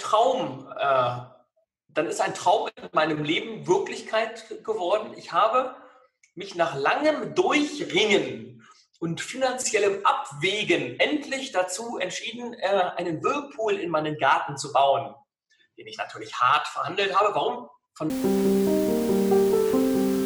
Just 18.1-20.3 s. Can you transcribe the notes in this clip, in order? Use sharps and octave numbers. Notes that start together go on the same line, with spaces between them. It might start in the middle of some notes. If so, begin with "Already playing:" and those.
Already playing: C4
G3
G3
D#4
A#3
G3
G4
A4
C4
G3